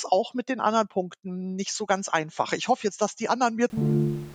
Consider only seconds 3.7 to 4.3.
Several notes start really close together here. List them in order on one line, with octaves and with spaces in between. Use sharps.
A3 D3 F4